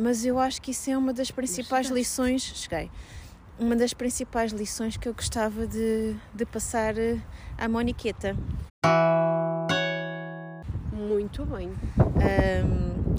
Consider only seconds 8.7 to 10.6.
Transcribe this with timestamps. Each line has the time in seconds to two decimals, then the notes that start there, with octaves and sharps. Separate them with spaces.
8.84 E3 F#4
9.69 C#5 F#5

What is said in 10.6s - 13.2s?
Muito bem. Um,